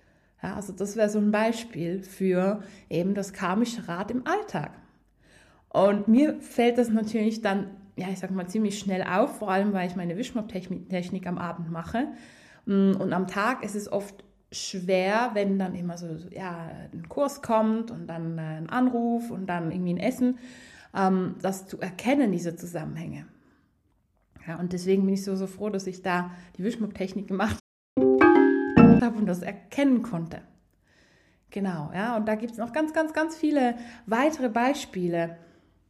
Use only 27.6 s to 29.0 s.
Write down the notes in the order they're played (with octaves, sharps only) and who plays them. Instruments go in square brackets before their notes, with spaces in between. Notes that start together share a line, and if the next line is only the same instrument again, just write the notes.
[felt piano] C4 G4
[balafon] D#4 F4 [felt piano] G#5 G6 G#6
[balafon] C#4 G4
[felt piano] A1 A#3 E7 [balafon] G3 B3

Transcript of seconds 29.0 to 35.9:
habe und das erkennen konnte. Genau, ja, und da gibt's noch ganz, ganz, ganz viele weitere Beispiele.